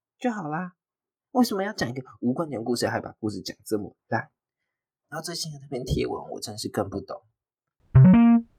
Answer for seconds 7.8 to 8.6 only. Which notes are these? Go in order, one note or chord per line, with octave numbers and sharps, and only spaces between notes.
C3
F#3
A#3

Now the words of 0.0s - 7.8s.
就好啦。为什么要讲一个无关联故事，还把故事讲这么烂？然后最新的那篇贴文，我真是更不懂。